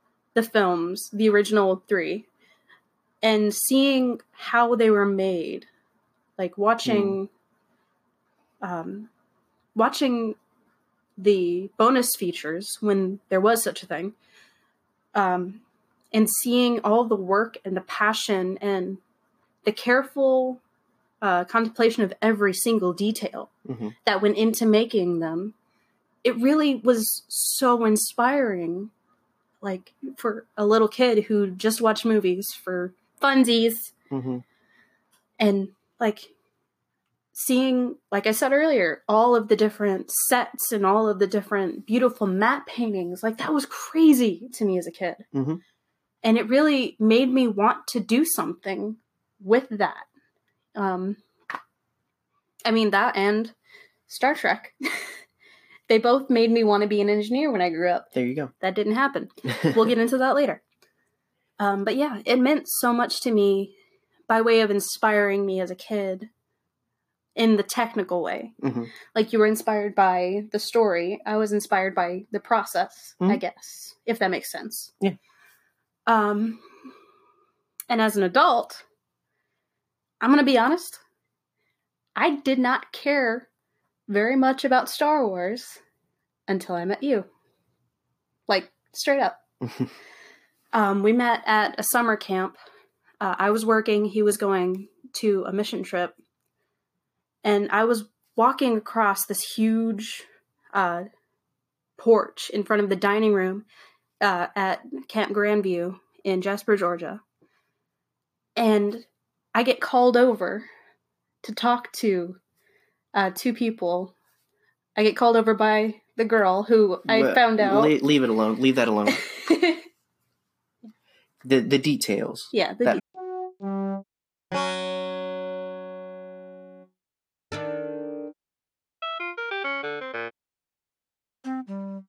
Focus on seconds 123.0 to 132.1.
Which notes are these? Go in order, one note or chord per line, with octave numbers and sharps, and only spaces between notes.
F#4
G3
F#3 C#4
D#3 D4 A4
E5
F4
A#4
G4
C#4
D3
C4
A#2
C4
G3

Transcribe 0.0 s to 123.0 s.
the films, the original three, and seeing how they were made, like watching, um, watching the bonus features when there was such a thing, um, and seeing all the work and the passion and the careful uh, contemplation of every single detail hmm that went into making them it really was so inspiring like for a little kid who just watched movies for funsies hmm and like seeing like i said earlier all of the different sets and all of the different beautiful matte paintings like that was crazy to me as a kid. Mhm. and it really made me want to do something with that um i mean that and star trek they both made me want to be an engineer when i grew up There you go. that didn't happen we'll get into that later. Um, but yeah, it meant so much to me by way of inspiring me as a kid in the technical way. Mhm. Like you were inspired by the story, I was inspired by the process, I Mhm. guess, if that makes sense. Yeah. Um, and as an adult, I'm going to be honest, I did not care very much about Star Wars until I met you. Like, straight up. Um, we met at a summer camp. Uh, I was working, he was going to a mission trip. And I was walking across this huge uh, porch in front of the dining room uh, at Camp Grandview in Jasper, Georgia. And I get called over to talk to uh, two people. I get called over by the girl who I Well, found out. le- leave it alone. Leave that alone. the the details yeah, the that details.